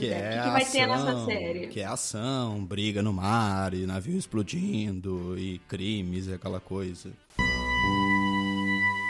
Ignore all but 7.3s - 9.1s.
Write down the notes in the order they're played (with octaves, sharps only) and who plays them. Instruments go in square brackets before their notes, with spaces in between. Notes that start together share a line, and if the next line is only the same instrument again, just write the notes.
[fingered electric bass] B1 [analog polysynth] B5
[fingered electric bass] G2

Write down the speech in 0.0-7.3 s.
Que Depp? é o que, que vai ter nessa série? Que é ação, briga no mar, e navio explodindo, e crimes, e aquela coisa.